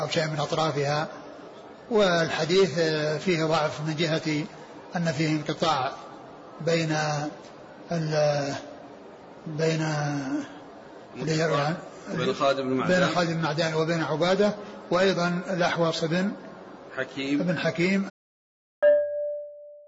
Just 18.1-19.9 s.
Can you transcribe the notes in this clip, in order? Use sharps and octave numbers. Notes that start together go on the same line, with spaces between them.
D5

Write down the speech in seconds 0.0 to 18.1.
أو شيء من أطرافها. والحديث فيه ضعف من جهة أن فيه انقطاع بين ال بين بين خالد بن معدان. بين خالد بن معدان وبين عبادة وأيضا الأحوص بن حكيم. ابن حكيم